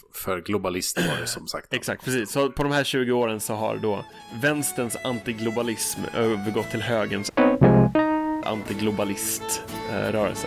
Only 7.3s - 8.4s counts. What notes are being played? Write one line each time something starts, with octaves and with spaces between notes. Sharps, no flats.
B3 C4 D#4 B4 C#5
C2 C3 F3 G#3 G#5
D#4 A#5